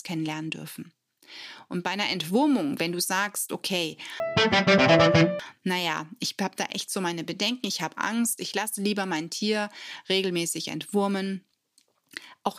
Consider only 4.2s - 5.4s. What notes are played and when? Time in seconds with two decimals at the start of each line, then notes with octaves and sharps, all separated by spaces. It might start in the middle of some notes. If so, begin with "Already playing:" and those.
Already playing: E5
4.37 A3
4.53 G3
4.68 G3 D5
4.78 C3 C5
4.89 E3 E5
5.00 E3 D5
5.15 E3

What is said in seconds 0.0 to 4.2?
kennenlernen dürfen. Und bei einer Entwurmung, wenn du sagst, okay,